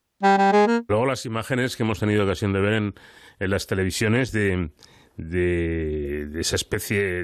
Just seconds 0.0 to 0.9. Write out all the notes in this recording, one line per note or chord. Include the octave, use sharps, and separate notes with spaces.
G3
G3
G#3
A#3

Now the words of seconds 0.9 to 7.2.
luego las imágenes que hemos tenido ocasión de ver en, en las televisiones de, de, de esa especie